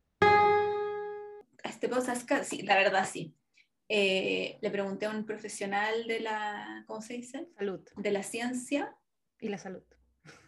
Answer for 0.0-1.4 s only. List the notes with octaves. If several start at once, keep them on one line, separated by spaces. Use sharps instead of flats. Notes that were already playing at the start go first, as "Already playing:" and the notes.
G#4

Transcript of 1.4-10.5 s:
a este podcast, sí, la verdad sí. Eh, le pregunté a un profesional de la, ¿cómo se dice? Salud. De la ciencia. Y la salud.